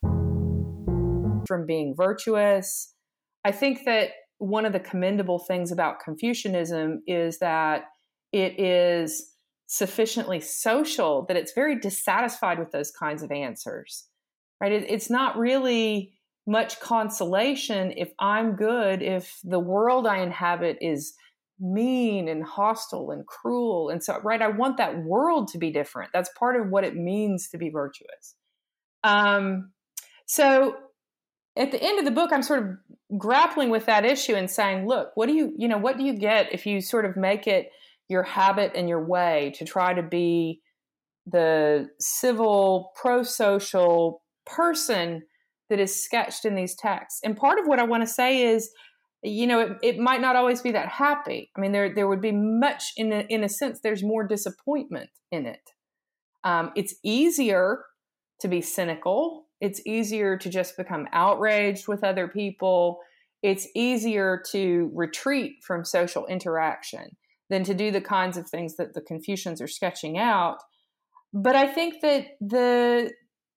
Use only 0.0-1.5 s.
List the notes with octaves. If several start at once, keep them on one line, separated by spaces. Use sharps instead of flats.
F2 C3 E3 G#3
B1 F3
G#2 G#3 A3